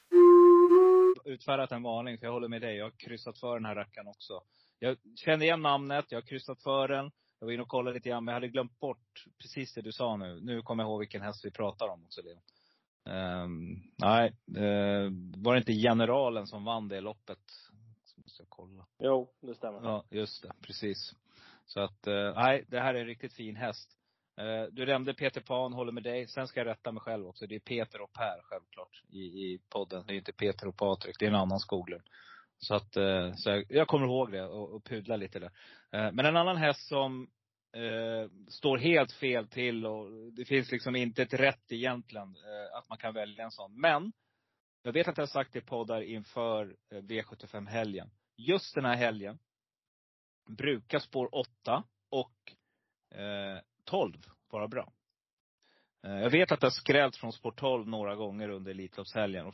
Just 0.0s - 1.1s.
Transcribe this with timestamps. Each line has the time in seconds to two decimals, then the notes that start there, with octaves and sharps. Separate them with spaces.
0.12 F4
0.68 F4
0.74 F#4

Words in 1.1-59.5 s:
utfärdat en varning. För jag håller med dig. Jag har kryssat för den här rackaren också. Jag kände igen namnet, jag har kryssat för den. Jag var inne och kollade lite grann, men jag hade glömt bort precis det du sa nu. Nu kommer jag ihåg vilken häst vi pratar om också, Leon. Um, ehm, nej, uh, var det inte generalen som vann det loppet? Måste jag kolla. Jo, det stämmer. Ja, just det. Precis. Så att, eh, nej, det här är en riktigt fin häst. Eh, du nämnde Peter Pan, håller med dig. Sen ska jag rätta mig själv också. Det är Peter och Per, självklart, i, i podden. Det är inte Peter och Patrik. Det är en annan Skoglund. Så att, eh, så jag, jag kommer ihåg det och, och pudla lite där. Men en annan häst som eh, står helt fel till och det finns liksom inte ett rätt egentligen eh, att man kan välja en sån. Men, jag vet att jag har sagt det i poddar inför eh, V75-helgen. Just den här helgen brukar spår 8 och eh, 12 vara bra. Eh, jag vet att det har skrällt från spår 12 några gånger under Elitloppshelgen och